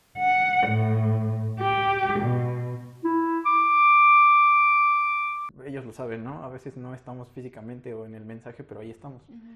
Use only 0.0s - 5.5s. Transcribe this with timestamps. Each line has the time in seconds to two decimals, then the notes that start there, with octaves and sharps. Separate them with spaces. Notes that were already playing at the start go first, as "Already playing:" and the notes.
0.19 F#5
0.67 A2
1.60 G4
2.19 B2
3.04 E4
3.46 D6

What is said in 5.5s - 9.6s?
ellos lo saben, ¿no? A veces no estamos físicamente o en el mensaje, pero ahí estamos.